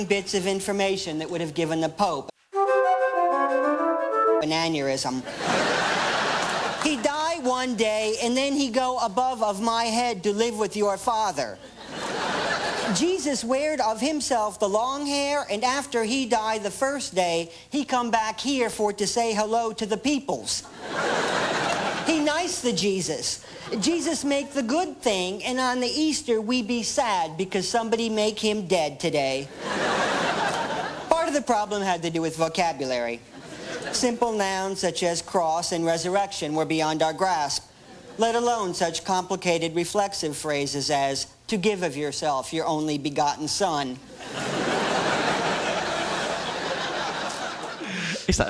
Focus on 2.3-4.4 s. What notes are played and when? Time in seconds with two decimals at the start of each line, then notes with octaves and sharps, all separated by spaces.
2.53 G4
2.67 C5
2.84 F#5
2.99 C5
3.15 F4
3.30 C#4
3.49 C5
3.62 D4
3.77 E4
3.99 C#5
4.10 A4
4.26 E4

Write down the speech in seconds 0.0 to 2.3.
bits of information that would have given the Pope